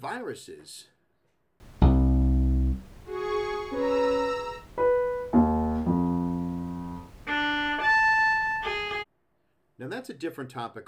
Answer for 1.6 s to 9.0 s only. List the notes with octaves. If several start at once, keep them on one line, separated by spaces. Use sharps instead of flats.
C2
F#4 G#4 C#6
C#4 B4 A#5 E6
B4
D#2
F2
D4
A5
G#4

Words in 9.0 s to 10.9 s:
now that's a different topic